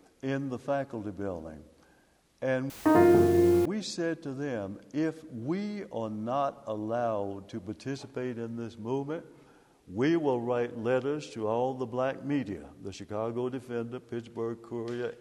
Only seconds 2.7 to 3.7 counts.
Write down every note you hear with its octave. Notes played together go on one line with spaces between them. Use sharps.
D#4
F#2 F4
F#2
F3